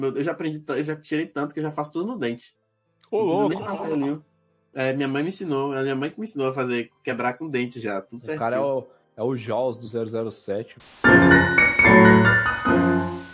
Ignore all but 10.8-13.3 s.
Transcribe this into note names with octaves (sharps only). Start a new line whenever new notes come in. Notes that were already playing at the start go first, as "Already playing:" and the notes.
F#2 C#3 F3 F6 A6
A6
F#6 A#6
A#6 C#7
C#7
A2 F#3 A6 C7
F#6 A#6
F6 A6
D#6 F#6
F#2 F3 D#6 F#6